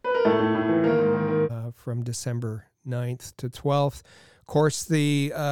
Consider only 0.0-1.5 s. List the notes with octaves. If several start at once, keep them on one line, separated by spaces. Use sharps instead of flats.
B4
A#4
A2 A3 A4
A2
A2
E3
D#3 A#3 A#4
G#2
D#3
D#3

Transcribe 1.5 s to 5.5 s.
from December 9th to 12th. Of course, the